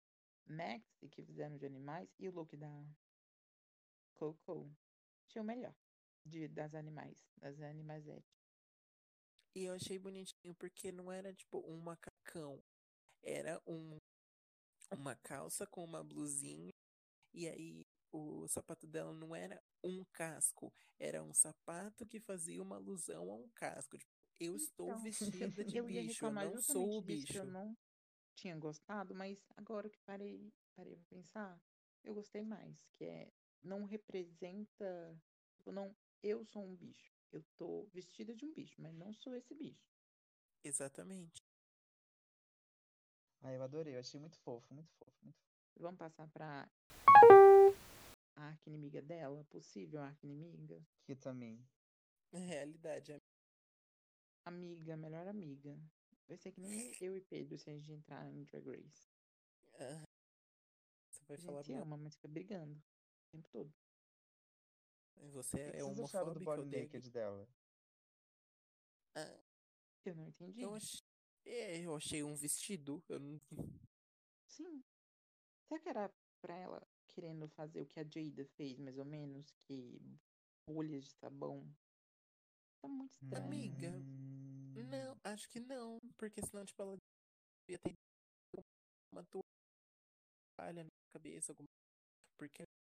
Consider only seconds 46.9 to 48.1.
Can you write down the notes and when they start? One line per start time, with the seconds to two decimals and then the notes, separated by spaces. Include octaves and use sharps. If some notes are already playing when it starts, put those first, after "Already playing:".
47.08 C#6
47.15 G#5
47.23 A#4
47.30 G4